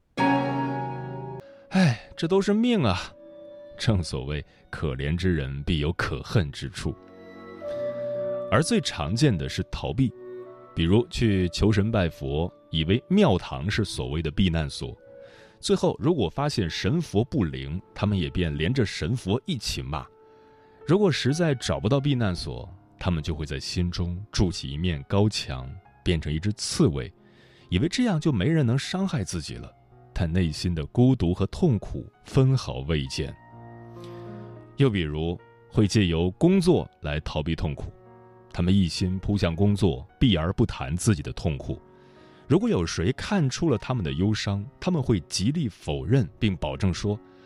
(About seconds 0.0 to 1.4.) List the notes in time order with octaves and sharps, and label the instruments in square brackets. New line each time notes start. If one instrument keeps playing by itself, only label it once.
[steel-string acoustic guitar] D#2 C3 F#3 C#4 G#5 A#5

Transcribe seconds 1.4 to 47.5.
：“哎，这都是命啊！”正所谓“可怜之人必有可恨之处”，而最常见的是逃避。比如去求神拜佛，以为庙堂是所谓的避难所，最后如果发现神佛不灵，他们也便连着神佛一起骂。如果实在找不到避难所，他们就会在心中筑起一面高墙，变成一只刺猬，以为这样就没人能伤害自己了，但内心的孤独和痛苦分毫未减。又比如会借由工作来逃避痛苦。他们一心扑向工作，避而不谈自己的痛苦。如果有谁看出了他们的忧伤，他们会极力否认，并保证说